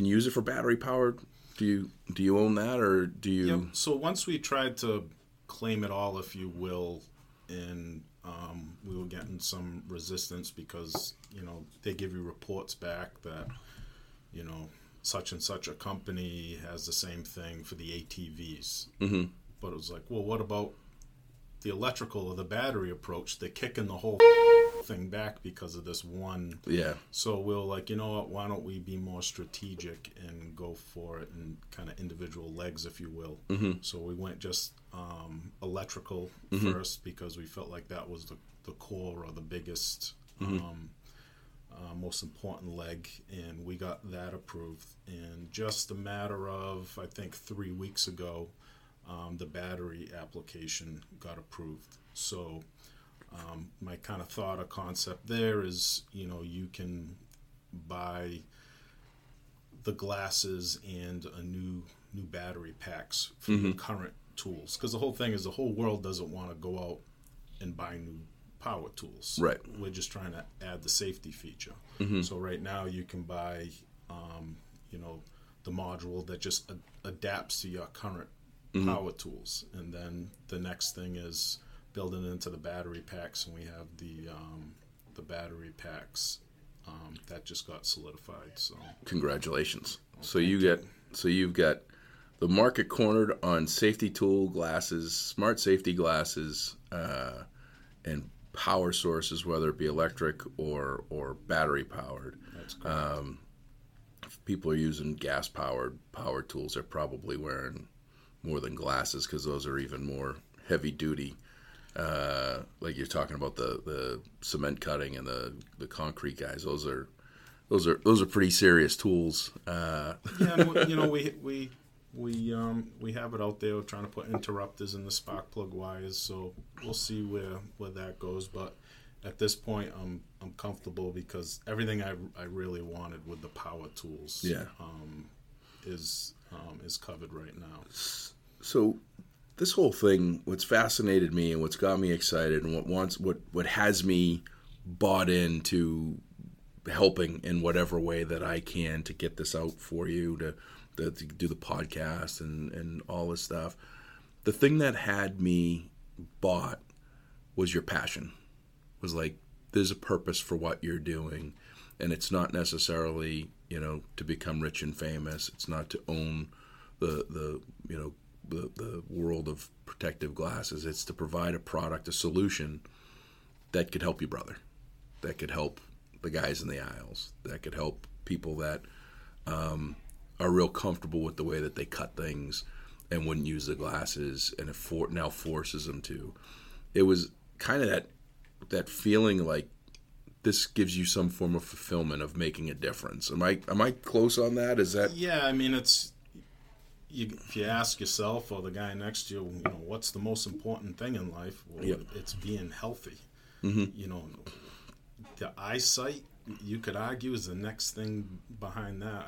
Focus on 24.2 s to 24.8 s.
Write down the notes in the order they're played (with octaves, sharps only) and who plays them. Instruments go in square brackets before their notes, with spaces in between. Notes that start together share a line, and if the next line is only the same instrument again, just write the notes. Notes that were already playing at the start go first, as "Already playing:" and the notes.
Already playing: [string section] A#4